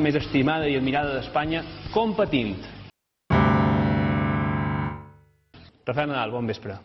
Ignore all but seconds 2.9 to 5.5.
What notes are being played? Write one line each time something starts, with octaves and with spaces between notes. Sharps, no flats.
D2 G2 C3